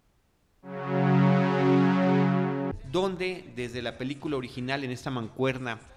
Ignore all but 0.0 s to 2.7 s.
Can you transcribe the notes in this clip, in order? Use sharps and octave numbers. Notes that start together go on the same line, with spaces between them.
C#3 F#3